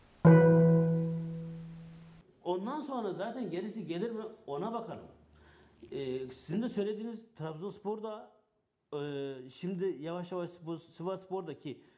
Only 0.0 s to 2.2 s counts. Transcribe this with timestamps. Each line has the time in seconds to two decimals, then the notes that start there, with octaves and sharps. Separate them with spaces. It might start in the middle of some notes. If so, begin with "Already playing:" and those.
0.25 E3 B4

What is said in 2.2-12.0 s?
Ondan sonra zaten gerisi gelir mi ona bakalım. Ee, sizin de söylediğiniz Trabzonspor'da e, şimdi yavaş yavaş bu Sivas Spor'daki